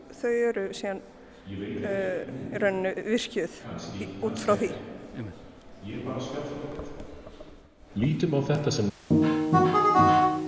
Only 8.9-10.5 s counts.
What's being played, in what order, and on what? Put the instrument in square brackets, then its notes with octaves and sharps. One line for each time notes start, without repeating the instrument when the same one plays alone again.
[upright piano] D#3 A#3 D#4
[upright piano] D#3 F#3 D#4 [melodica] F#4
[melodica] G#4
G#4
[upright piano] D#3 F#3 D#4 [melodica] F#4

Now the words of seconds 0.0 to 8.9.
þau eru síðan uh, í rauninu virkjuð út frá því. Lítum á þetta sem